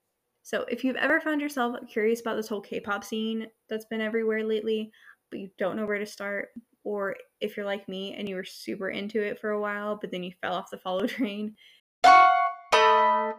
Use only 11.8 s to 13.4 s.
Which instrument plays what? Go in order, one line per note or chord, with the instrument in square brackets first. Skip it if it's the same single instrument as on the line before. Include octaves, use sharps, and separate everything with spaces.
[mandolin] F5 F#5 C6 C#6
A3 D#5 B5